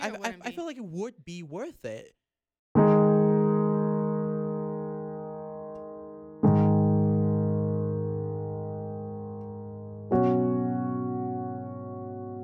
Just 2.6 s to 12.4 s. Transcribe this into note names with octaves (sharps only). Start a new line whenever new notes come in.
D#3 G#3 D#4 G#4
G#2 D#3 G#3
B2 F#3 C#4 F#4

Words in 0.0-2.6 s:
I, I, wouldn't I be? feel like it would be worth it